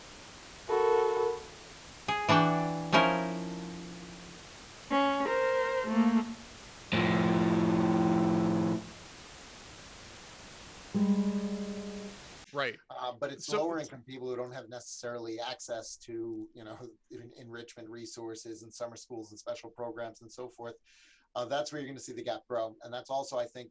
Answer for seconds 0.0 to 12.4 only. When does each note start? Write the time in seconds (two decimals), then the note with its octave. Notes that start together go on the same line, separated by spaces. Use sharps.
0.69 F#4 A4 A#4 B5
2.08 G#4
2.29 E3 D4 F#4 D5 G5
2.93 F3 C#4 D#4 E4 A#4
4.91 C#4
5.27 A#4 C5
5.87 A3 A#3
6.93 A2 F3
10.94 G3 G#3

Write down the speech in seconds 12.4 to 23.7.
Right. Uh, but it's So- lower income people who don't have necessarily access to you know en- enrichment resources and summer schools and special programs and so forth. Uh, that's where you're going to see the gap grow, and that's also I think